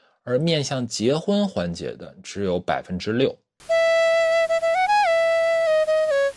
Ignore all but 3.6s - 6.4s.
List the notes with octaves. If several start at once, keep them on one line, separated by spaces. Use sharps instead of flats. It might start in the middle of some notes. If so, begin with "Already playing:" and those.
E5
E5
E5
F#5
G#5
E5
D#5
D#5
D#5
C#5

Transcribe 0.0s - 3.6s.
而面向结婚环节的只有百分之六。